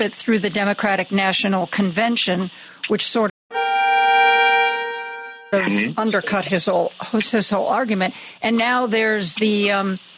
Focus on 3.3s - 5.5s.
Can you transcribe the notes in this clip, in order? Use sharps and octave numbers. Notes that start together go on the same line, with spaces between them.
A#4 G5